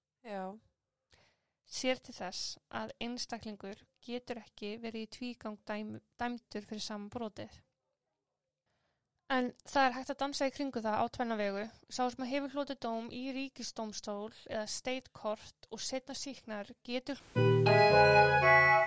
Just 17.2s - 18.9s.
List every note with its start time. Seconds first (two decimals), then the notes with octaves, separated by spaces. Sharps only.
17.36 A#2 D#3 G4 B4
17.67 G#3 E5 G#5
17.90 E2 C#3 B4 C5
18.42 F#4 E5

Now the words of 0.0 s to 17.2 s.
Já. sér til þess að einstaklingur getur ekki verið í tvígang dæm, dæmdur fyrir saman brotið. En það er hægt að dansa í kringu það á tvenna vegu. Sá sem að hefur hlotið dóm í ríkisdómstól eða state court og setna síknar getur